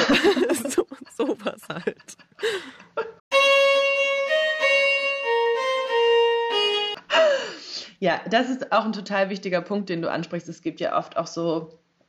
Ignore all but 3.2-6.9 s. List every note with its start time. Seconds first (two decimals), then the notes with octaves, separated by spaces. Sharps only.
3.32 C#5
3.95 C#5
4.27 D#5
4.60 C#5
5.23 A#4
5.55 C5
5.87 A#4
6.51 G#4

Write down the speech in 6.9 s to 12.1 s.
Ja, das ist auch ein total wichtiger Punkt, den du ansprichst. Es gibt ja oft auch so,